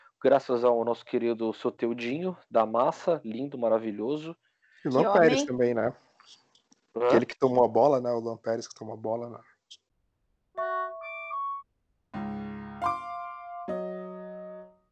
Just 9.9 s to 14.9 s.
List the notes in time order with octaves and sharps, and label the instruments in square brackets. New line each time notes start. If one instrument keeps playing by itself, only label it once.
[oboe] F#4 [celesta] E5 C#6
[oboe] D6
C#6
[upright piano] C#2 G#2
F5 C6 D6
F#3 D#5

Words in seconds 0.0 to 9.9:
graças ao nosso querido Soteudinho da massa, lindo, maravilhoso. E o Luan Pérez também, né? Aquele que tomou a bola, né? O Luan Pérez que tomou a bola. Né?